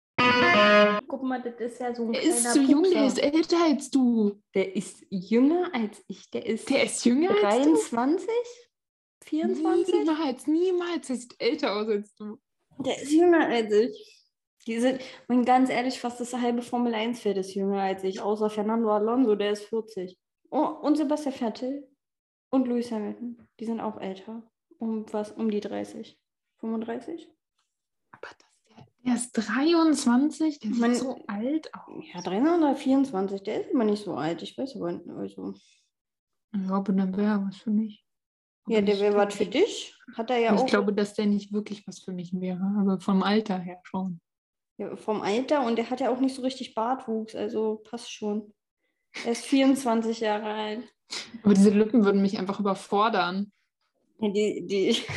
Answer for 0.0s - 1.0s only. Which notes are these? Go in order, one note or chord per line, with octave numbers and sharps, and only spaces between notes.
B3
B4
F4
G#3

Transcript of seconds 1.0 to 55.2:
Guck mal, das ist ja so ein Er ist zu jung, der Pupser. ist älter als du. Der ist jünger als ich. Der ist Der ist jünger als du. 23? 24? Niemals, niemals. Der sieht älter aus als du. Der ist jünger als ich. Die sind, und ganz ehrlich, fast das halbe Formel 1-Feld ist jünger als ich, außer Fernando Alonso, der ist 40. Oh, und Sebastian Vettel und Lewis Hamilton, die sind auch älter. Um was? Um die 30. 35? Das, der, ist 23, der sieht Man- so alt aus. Ja, 23 oder 24, der ist immer nicht so alt. Ich weiß aber nicht. Also. Ich glaube, dann wäre was für mich. Ja, der ich wäre was für dich. Hat er ja Ich auch. glaube, dass der nicht wirklich was für mich wäre, aber vom Alter her schon. Ja, vom Alter und der hat ja auch nicht so richtig Bartwuchs, also passt schon. Er ist 24 Jahre alt. Aber diese Lippen würden mich einfach überfordern. Die, die,